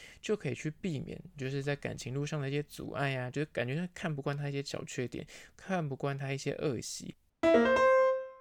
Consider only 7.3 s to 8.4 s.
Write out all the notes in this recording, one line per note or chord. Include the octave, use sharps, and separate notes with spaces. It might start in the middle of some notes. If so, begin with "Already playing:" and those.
E4
A#3
C5
C5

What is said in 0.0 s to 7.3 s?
就可以去避免就是在感情路上的一些阻碍啊，就是感觉他看不惯他一些小缺点，看不惯他一些恶习，